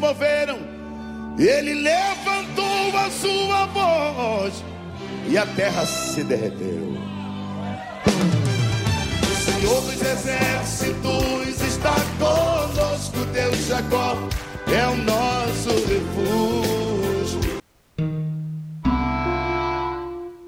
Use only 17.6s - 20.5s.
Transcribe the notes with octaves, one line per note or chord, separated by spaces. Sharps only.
D#3
C2 D3 B3 E4
F4